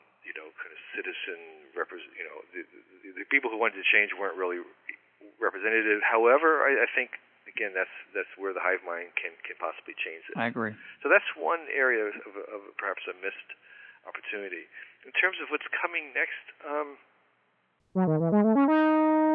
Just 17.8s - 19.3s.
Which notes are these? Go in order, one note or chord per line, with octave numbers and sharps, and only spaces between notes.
F#3
D#3
E3
G#3
A3
C#4
D#4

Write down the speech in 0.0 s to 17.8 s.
you know, kind of citizen represent. You know, the, the, the people who wanted to change weren't really representative. However, I, I think again, that's that's where the hive mind can can possibly change it. I agree. So that's one area of, of perhaps a missed opportunity. In terms of what's coming next, um,